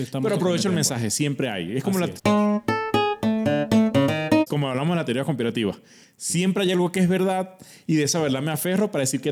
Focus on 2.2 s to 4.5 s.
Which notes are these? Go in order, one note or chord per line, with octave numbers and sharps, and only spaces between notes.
G#3
A4
G#4
A3
D3
A3
C#3
D#3
D#4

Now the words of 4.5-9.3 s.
como hablamos de la teoría conspirativa. Siempre hay algo que es verdad y de esa verdad me aferro para decir que